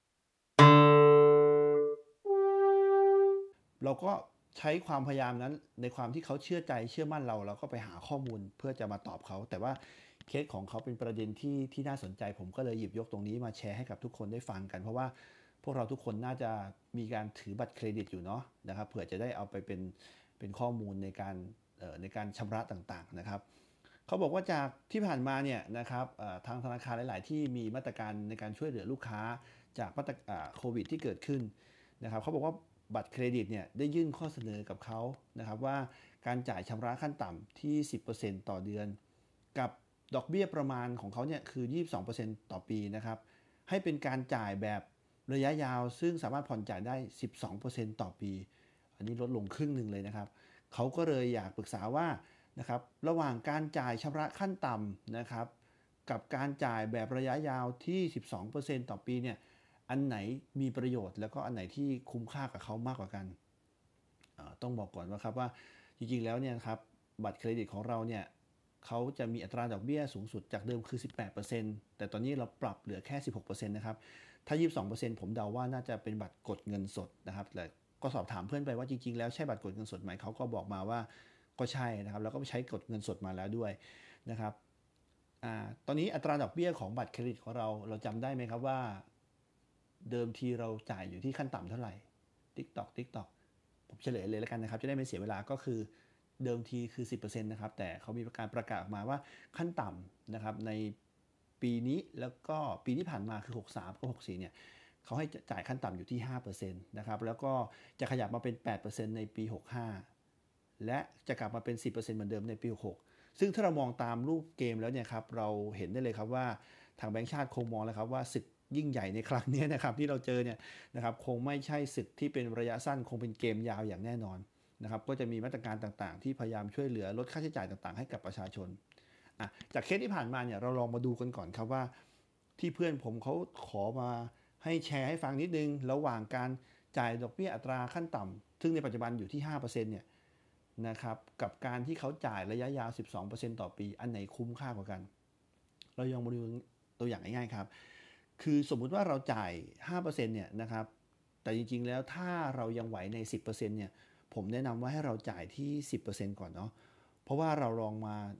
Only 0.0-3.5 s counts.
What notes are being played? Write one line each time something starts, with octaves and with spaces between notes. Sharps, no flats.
D3
G4